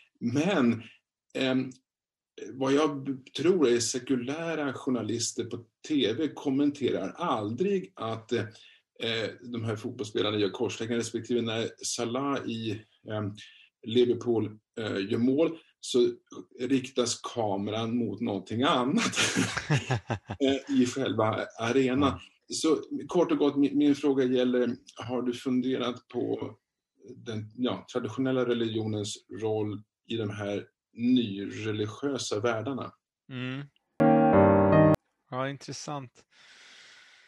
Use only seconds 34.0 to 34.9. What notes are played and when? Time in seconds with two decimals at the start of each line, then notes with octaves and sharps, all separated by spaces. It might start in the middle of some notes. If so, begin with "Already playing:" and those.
Already playing: D#3 A#3 C#4 G5
34.33 G2
34.72 D#3 D#5